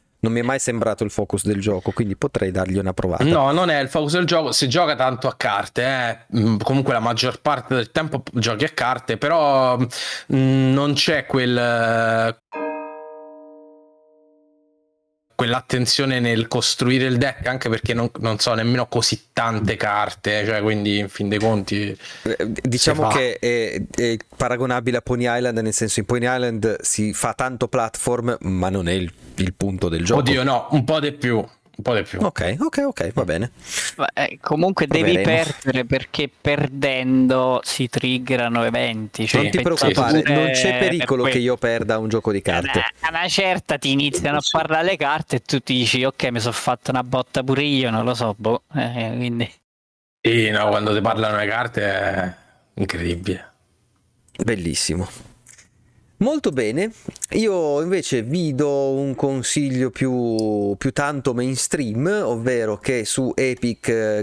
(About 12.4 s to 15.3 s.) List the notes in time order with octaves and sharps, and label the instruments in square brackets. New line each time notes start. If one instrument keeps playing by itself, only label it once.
[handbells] D4 A#4 D#5 A#5 B5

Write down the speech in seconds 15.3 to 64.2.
quell'attenzione nel costruire il deck, anche perché non, non so nemmeno così tante carte, cioè quindi in fin dei conti... Eh, Diciamo Si fa. che è, è paragonabile a Pony Island, nel senso in Pony Island si fa tanto platform, ma non è il, il punto del gioco. Oddio no, un po' di più, un po' di più. Ok, ok, ok, va bene. Ma, eh, comunque devi Proveremo. perdere perché perdendo si triggerano eventi. Cioè non ti preoccupare, pure non c'è per pericolo che quello. io perda un gioco di carte. A una certa ti iniziano a parlare le carte e tu ti dici ok mi sono fatto una botta pure io, non lo so, boh. Eh, quindi... Sì, no, quando ti parlano le carte è incredibile. Bellissimo. Molto bene, io invece vi do un consiglio più, più tanto mainstream, ovvero che su Epic eh,